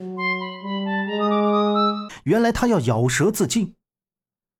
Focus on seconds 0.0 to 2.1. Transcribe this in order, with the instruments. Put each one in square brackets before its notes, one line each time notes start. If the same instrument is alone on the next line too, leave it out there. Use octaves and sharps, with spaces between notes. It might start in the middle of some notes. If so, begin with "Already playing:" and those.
Already playing: [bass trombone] F#3
[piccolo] C6
B5
[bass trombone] G3 [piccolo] B5
[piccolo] A5
[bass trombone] G#3 [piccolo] A#5
[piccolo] D#6
D6
D6
D#6
E6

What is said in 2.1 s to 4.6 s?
原来他要咬舌自尽。